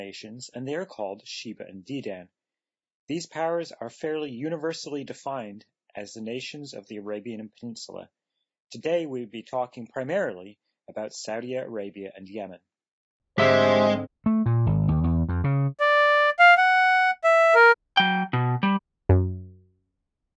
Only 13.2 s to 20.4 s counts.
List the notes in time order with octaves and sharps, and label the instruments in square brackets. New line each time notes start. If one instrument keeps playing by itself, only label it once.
[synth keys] G#2 D3 C4 [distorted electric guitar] G#3 [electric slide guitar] G4 E5 [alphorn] C5
[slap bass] A3
A#2
G#1
D#2
E2
F2
C#3
[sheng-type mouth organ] D5
F5
F#5
E5
A#4
[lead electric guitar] F#3 G5
B2
G3
[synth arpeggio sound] F#2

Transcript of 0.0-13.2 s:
nations, and they are called Sheba and Dedan. These powers are fairly universally defined as the nations of the Arabian Peninsula, Today we would be talking primarily about Saudi Arabia and Yemen.